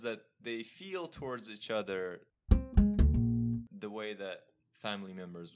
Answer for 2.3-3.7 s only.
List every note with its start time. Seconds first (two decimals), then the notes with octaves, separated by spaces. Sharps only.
2.51 C4
2.77 G#3
2.99 D2
3.14 A#1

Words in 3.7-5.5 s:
the way that family members